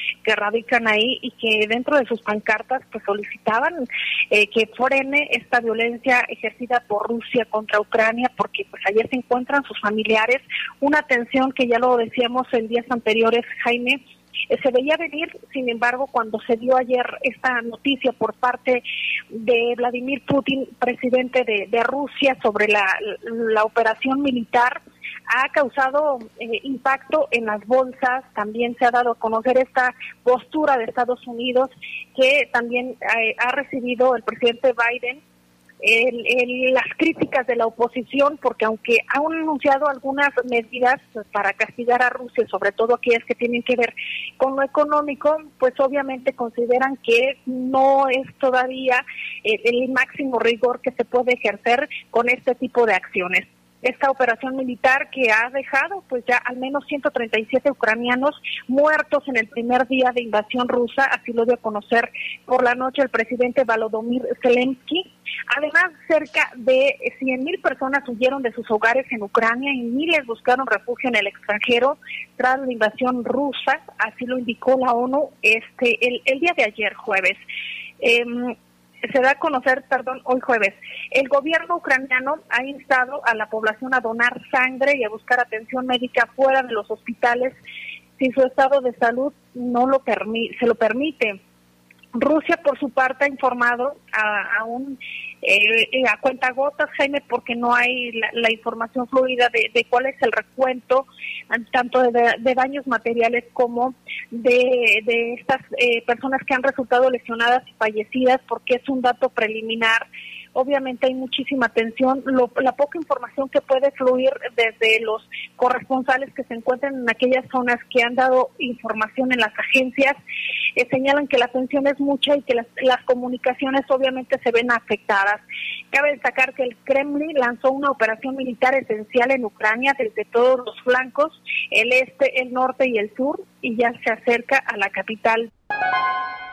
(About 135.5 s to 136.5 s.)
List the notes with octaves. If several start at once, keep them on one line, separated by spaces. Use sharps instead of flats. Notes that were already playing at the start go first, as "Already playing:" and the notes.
G#5
F#5
C6